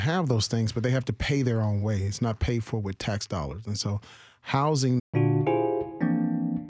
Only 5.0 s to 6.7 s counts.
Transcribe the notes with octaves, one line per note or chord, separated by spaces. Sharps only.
A#2 D3 D4 F4 F#4
E4 F4 G4 G#4 C5 G#5
E3 F3 A#3 C4 D4